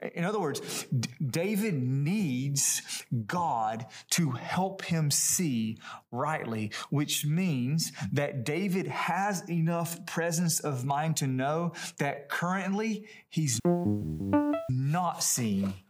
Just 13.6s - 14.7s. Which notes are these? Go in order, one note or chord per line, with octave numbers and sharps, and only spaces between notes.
F3
G#2
D#2
G2
D4
E5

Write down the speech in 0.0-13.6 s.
In other words, David needs God to help him see rightly, which means that David has enough presence of mind to know that currently he's